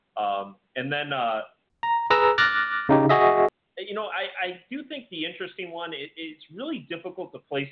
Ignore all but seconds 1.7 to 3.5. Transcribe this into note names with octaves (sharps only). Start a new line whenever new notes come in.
A#5
G#4 B4 A#5 E6
D6 F6 F#6 A6 A#6
C#3 D#4 G4
F#4 G#4 D#5 E5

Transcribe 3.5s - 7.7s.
you know, I, I do think the interesting one, it, it's really difficult to place